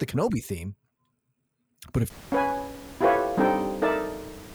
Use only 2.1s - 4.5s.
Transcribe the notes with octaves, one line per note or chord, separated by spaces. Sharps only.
C#4 B4 G#5
E4 F4 G4 A4 B4 C#5
G3 C4 D4 D#4 A4 G5
D#4 A4 A#4 D5 E5 A5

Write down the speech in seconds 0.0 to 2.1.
the Kenobi theme, but if